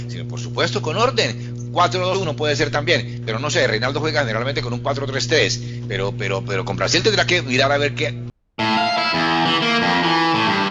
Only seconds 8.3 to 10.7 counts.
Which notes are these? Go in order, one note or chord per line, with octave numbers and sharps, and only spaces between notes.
A2
F5
E4
E2
E3
A#3
F2
E3
A2
G2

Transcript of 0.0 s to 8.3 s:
sino por supuesto con orden, 4-2-1 puede ser también, pero no sé, Reinaldo juega generalmente con un 4-3-3, pero, pero, pero con Brasil tendrá que mirar a ver qué,